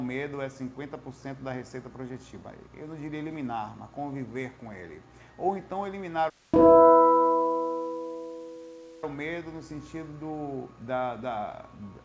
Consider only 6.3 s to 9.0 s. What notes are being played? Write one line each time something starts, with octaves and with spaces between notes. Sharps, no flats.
E4 B4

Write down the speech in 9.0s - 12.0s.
o medo no sentido do, da, da,